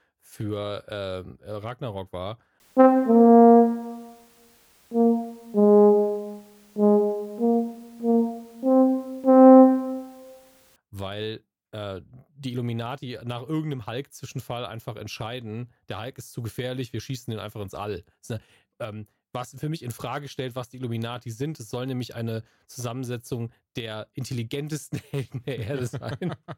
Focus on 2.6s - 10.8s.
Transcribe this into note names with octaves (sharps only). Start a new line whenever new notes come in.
C4
A#3
A#3
G#3
G#3
A#3
A#3
C4
C4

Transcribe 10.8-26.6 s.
weil äh, die Illuminati nach irgendeinem Hulk-Zwischenfall einfach entscheiden, der Hulk ist zu gefährlich, wir schießen ihn einfach ins All. Eine, ähm, was für mich in Frage stellt, was die Illuminati sind. Es soll nämlich eine Zusammensetzung der intelligentesten Helden der Erde sein.